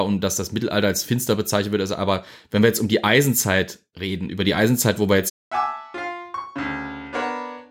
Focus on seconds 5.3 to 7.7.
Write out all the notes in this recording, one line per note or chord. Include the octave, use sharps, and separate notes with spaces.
E5 F#5 G#5 A5 D6 E6
F4 F5
C#6
D2 C#3
B3 D4 A#4 C#5 F#5 B5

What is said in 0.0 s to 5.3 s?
und dass das Mittelalter als finster bezeichnet wird. Also, aber wenn wir jetzt um die Eisenzeit reden, über die Eisenzeit, wo wir jetzt